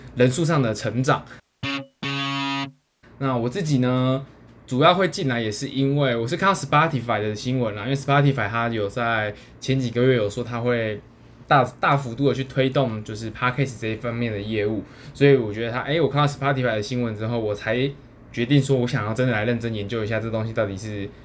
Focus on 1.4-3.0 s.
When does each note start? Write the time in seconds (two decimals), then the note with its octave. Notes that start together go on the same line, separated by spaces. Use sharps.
1.64 C#3
2.04 C#3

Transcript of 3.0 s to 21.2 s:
那我自己呢，主要会进来也是因为我是看到 Spotify 的新闻啦，因为 Spotify 它有在前几个月有说它会 大大幅度的去推动就是 Podcast 这一方面的业务，所以我觉得它，哎、我看到 Spotify 的新闻之后，我才 决定说我想要真的来认真研究一下这东西到底是。